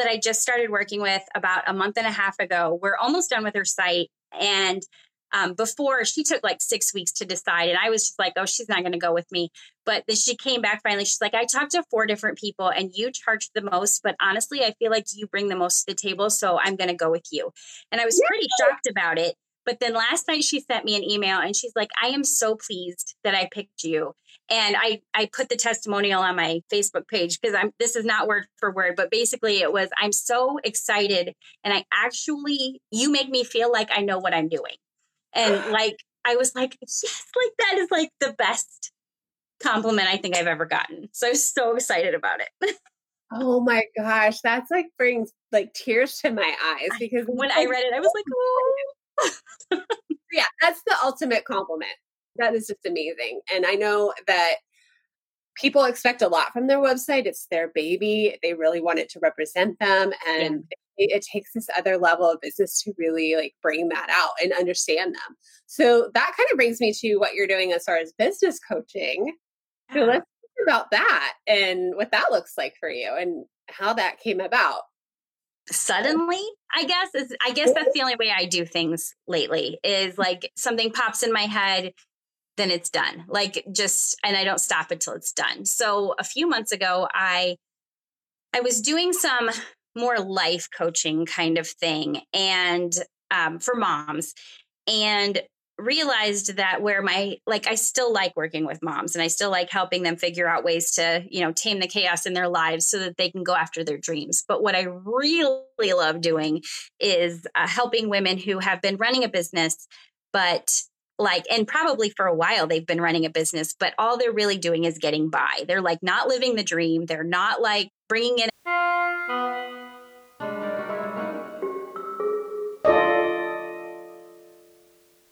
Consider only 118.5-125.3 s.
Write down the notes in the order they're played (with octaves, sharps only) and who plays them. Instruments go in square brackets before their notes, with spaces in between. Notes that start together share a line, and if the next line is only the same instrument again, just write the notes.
[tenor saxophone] F4
B3
[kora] G3 G#3 D4
D#4 G4 A#4 D5
G3 F#4
G#3 E4 C#5 E5
G3
A#3 C#4 D#4 F#5
[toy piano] G4
E6
G#4
[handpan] F4 A4 D5 D#5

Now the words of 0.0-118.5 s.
that I just started working with about a month and a half ago. We're almost done with her site. And um, before she took like six weeks to decide. And I was just like, oh, she's not going to go with me. But then she came back finally. She's like, I talked to four different people and you charge the most. But honestly, I feel like you bring the most to the table. So I'm going to go with you. And I was pretty shocked about it. But then last night she sent me an email and she's like, I am so pleased that I picked you. And I, I put the testimonial on my Facebook page because I'm this is not word for word, but basically it was I'm so excited and I actually you make me feel like I know what I'm doing. And like I was like, yes, like that is like the best compliment I think I've ever gotten. So I was so excited about it. oh my gosh, that's like brings like tears to my eyes because when I read it, I was like, oh yeah, that's the ultimate compliment. That is just amazing. And I know that people expect a lot from their website. It's their baby. They really want it to represent them. And yeah. It, takes this other level of business to really like bring that out and understand them. So that kind of brings me to what you're doing as far as business coaching. So let's talk about that and what that looks like for you and how that came about. Suddenly i guess is i guess that's the only way i do things lately is mm-hmm. like something pops in my head then it's done. Like just and i don't stop until it's done. So a few months ago i i was doing some more life coaching kind of thing and um, for moms and realized that where my like I still like working with moms and I still like helping them figure out ways to, you know, tame the chaos in their lives so that they can go after their dreams. But what I really love doing is uh, helping women who have been running a business but like and probably for a while they've been running a business but all they're really doing is getting by. They're like not living the dream. They're not like bringing in